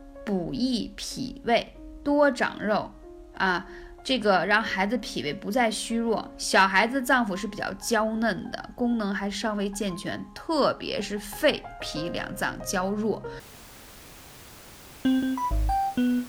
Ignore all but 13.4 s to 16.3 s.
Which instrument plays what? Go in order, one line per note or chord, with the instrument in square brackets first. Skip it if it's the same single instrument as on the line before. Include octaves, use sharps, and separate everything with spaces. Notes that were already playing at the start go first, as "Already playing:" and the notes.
[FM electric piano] C4
C4
B5
G#1
G5
B3